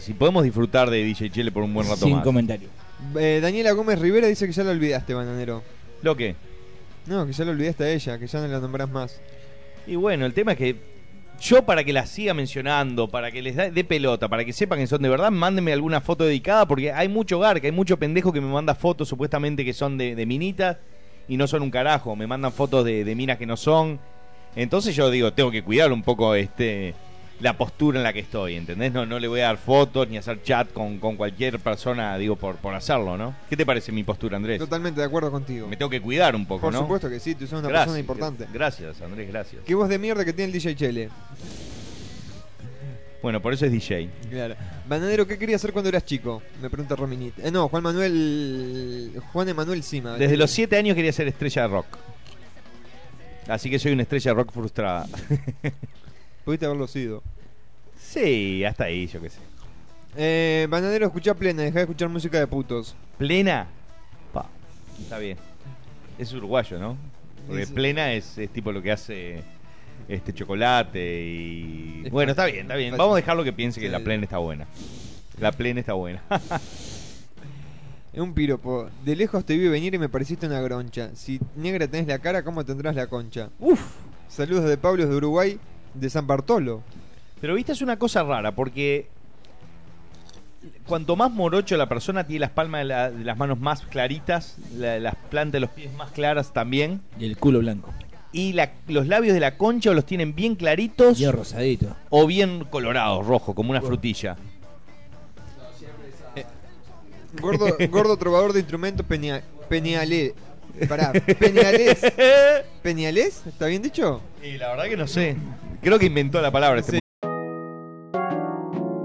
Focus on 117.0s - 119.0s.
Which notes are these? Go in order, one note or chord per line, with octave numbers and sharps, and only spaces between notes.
E3 B3 G#4 D#5
F#3 F#4 G4 C#5 F5
E3 D4 D#4 F#4
E3 F#3 A3 C#4 F4